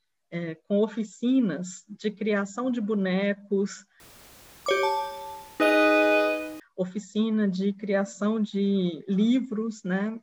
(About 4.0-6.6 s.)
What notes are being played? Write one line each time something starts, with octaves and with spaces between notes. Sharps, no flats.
G4 C#5 D6
A5
D#4 G#4 B4 D#5 D#7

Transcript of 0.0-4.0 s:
é, com oficinas de criação de bonecos,